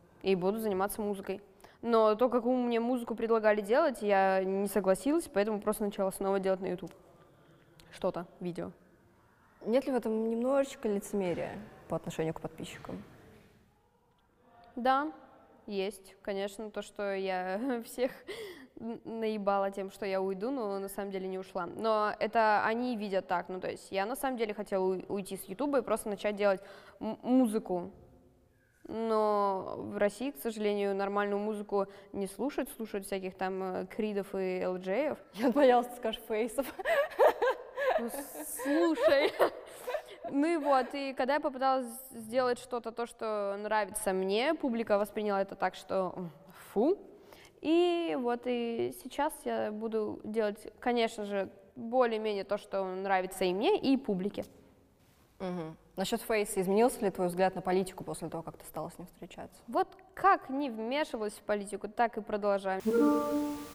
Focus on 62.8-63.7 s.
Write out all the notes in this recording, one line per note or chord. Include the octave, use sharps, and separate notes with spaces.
A3
A#4
D4